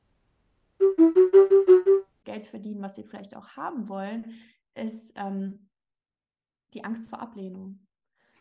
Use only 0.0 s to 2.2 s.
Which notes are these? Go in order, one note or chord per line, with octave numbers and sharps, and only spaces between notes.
G4
E4
F#4
G4
G4
F#4
G4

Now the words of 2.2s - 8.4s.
Geld verdienen, was sie vielleicht auch haben wollen, ist ähm, die Angst vor Ablehnung.